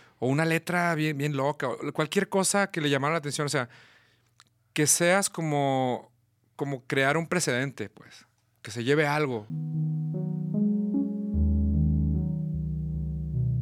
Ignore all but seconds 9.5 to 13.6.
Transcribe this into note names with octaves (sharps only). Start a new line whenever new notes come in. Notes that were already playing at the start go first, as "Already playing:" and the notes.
Already playing: D#3 B3
D#3
F#3
G#3
C#4
D#2
D#3
F#3
C#2
C#2
B2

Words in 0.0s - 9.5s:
o una letra bien, bien loca, o cualquier cosa que le llamara la atención. O sea, que seas como, como crear un precedente, pues. Que se lleve algo.